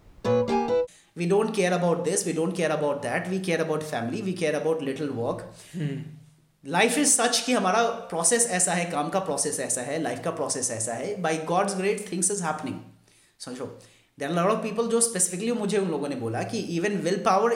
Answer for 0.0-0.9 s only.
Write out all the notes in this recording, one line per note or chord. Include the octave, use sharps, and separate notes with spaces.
A#2 B4 C#5
A#3 G4 G5 G#5
E4 B4